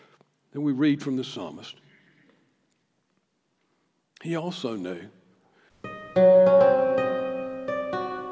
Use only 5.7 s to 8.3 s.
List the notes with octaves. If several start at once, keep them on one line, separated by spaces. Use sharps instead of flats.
D#5
F#3
C#4
C4
D#5
D5
F#4